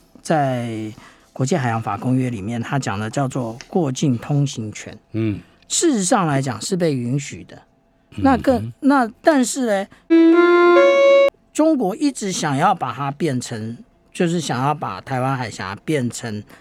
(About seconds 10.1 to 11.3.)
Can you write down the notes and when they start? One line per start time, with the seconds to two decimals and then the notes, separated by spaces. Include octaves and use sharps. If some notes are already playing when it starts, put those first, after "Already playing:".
Already playing: E4
10.34 F4
10.76 C#5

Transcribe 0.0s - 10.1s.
在国际海洋法公约里面，它讲的叫做过境通行权。嗯事实上来讲是被允许的。那更那但是呢，